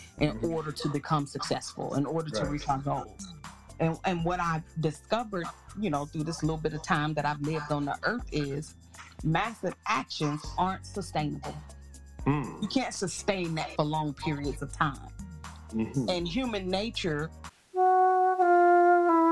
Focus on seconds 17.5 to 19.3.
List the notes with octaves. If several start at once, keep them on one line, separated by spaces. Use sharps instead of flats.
F#4
F#4
F4
E4